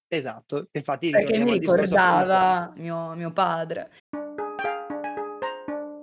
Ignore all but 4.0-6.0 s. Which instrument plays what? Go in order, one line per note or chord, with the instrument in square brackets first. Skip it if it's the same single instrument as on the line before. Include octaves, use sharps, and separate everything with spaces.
[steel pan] D4
G#4
G5
G#4 F5
D4
G#5
G#4
C5 A#5
D4